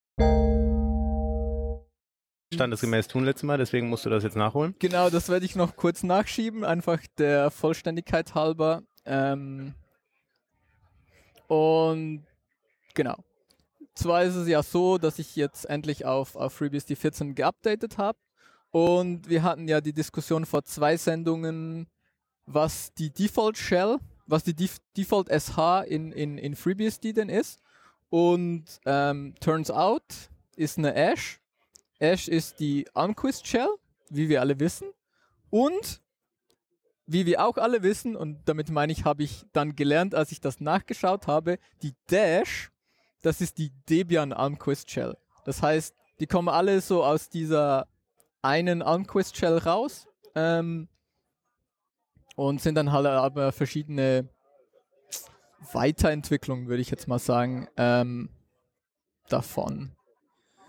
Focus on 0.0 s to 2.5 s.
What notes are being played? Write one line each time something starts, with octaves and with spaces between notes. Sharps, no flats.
G#1 C#2 A3 A#4 D#5 G5